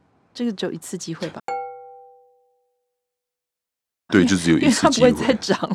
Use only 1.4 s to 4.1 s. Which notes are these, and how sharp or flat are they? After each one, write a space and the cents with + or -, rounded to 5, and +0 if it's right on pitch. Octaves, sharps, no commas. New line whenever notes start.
B4 -5 G5 +5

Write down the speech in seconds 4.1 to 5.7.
对，就只有一次机会，它不会再长。